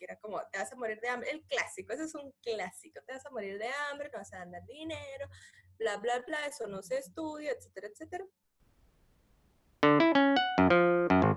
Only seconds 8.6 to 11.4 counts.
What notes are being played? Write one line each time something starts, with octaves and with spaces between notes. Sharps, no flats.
D3
E4
C#4
F#5
F#2
F3
F#2
G#1